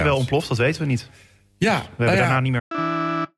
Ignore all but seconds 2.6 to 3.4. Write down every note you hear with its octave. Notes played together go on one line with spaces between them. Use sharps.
E3 D4 E4